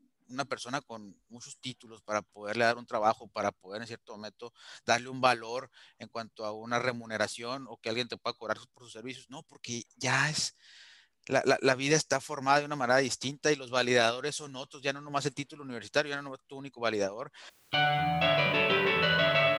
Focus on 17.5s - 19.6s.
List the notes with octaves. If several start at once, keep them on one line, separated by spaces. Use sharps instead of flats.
D3 D5 F#5
E2
D3 C#5 E5
B4 D5
F#3
A4 C#5
F#3 G4 B4
A4 C#5
E2
B4 D5
D3 C#5 E5
C#5 E5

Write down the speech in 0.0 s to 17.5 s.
una persona con muchos títulos para poderle dar un trabajo, para poder en cierto momento darle un valor en cuanto a una remuneración o que alguien te pueda cobrar por sus servicios. No, porque ya es, la, la, vida está formada de una manera distinta y los validadores son otros, ya no nomás el título universitario, ya no nomás tu único validador,